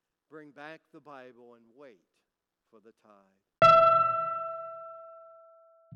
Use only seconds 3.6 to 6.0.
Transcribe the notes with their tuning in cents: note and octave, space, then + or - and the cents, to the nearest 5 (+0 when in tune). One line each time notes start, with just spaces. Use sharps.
E5 +0 E6 +25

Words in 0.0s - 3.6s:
Bring back the Bible and wait for the tide.